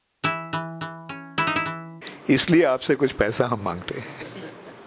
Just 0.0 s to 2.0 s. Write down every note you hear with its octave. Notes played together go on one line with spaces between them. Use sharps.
E3 E4
E3
E3
C#4
E3 E4
D#4
E4
E3